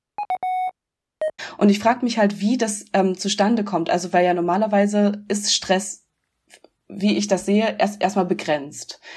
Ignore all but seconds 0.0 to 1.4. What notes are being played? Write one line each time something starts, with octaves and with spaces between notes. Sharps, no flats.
G#5
F#5
F#5
D#5